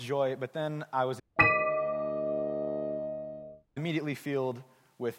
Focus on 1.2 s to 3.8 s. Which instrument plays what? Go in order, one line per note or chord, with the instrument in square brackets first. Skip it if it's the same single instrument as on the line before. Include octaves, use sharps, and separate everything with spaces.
[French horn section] D2 D#5 [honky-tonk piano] D6 B6 D#7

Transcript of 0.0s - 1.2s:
joy, but then I was